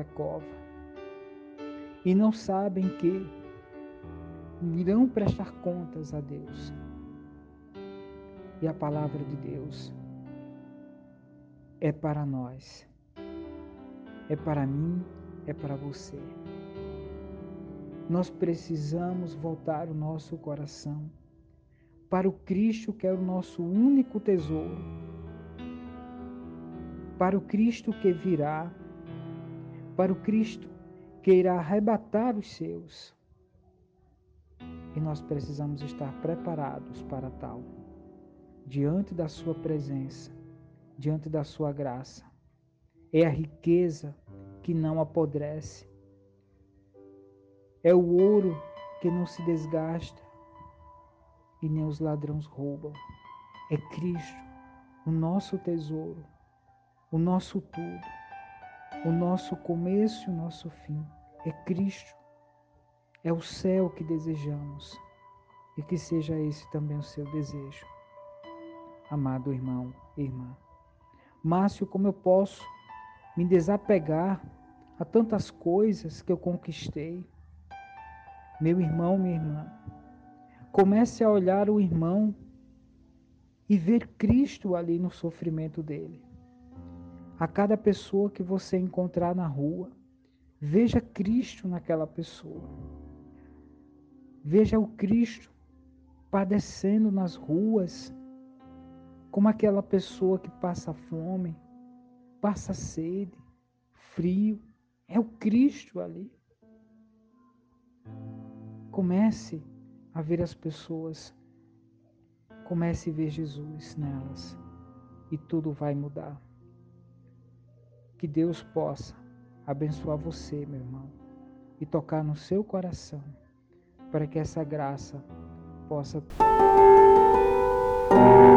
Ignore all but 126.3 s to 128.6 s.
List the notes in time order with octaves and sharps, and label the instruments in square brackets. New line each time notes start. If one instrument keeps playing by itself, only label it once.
[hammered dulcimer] A4
G4
A4
A4
A#4
B4
B2 G3 A#4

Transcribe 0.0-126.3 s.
cova e não sabem que irão prestar contas a Deus. E a palavra de Deus é para nós, é para mim, é para você. Nós precisamos voltar o nosso coração para o Cristo que é o nosso único tesouro, para o Cristo que virá, para o Cristo que irá arrebatar os seus. E nós precisamos estar preparados para tal, diante da Sua presença diante da sua graça. É a riqueza que não apodrece. É o ouro que não se desgasta e nem os ladrões roubam. É Cristo, o nosso tesouro, o nosso tudo, o nosso começo e o nosso fim. É Cristo. É o céu que desejamos e que seja esse também o seu desejo. Amado irmão e irmã. Márcio, como eu posso me desapegar a tantas coisas que eu conquistei? Meu irmão, minha irmã, comece a olhar o irmão e ver Cristo ali no sofrimento dele. A cada pessoa que você encontrar na rua, veja Cristo naquela pessoa. Veja o Cristo padecendo nas ruas, como aquela pessoa que passa fome, passa sede, frio. É o Cristo ali. Comece a ver as pessoas, comece a ver Jesus nelas e tudo vai mudar. Que Deus possa abençoar você, meu irmão, e tocar no seu coração, para que essa graça possa